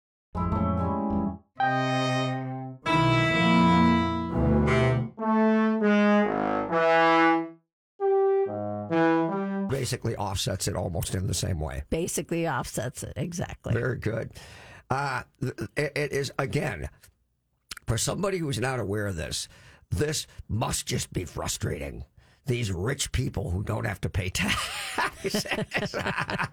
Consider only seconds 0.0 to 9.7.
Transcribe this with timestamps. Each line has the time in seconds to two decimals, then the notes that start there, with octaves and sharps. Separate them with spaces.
0.35 A1 F2 G#3 E4
0.52 F2 A2 E3 A3 C#4
0.77 G3 G#3 G#5
1.10 E2 G2
1.60 C3 D#5 G5
2.86 B1 D#3 E4
3.29 F2 A#2 A#3
4.31 D2 B2 E3
4.67 C3
5.19 A3
5.81 G#3
6.24 G#1
6.69 E3
8.01 G4
8.45 G#2
8.89 E3
9.29 G3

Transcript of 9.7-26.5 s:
basically offsets it almost in the same way. Basically offsets it. Exactly. Very good. Uh, it it is, again, for somebody who's not aware of this, this must just be frustrating. These rich people who don't have to pay taxes.